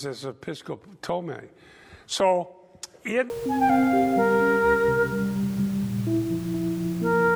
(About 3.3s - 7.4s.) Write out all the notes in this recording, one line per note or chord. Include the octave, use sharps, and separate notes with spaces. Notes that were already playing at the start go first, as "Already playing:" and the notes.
Already playing: A#4
C4 G#5
G5
C4 F5
G4
G3 A#4
C#4
C#2
C3
G3
G3
G3
A#2
E4
F3
E4
F3
A#3 A#4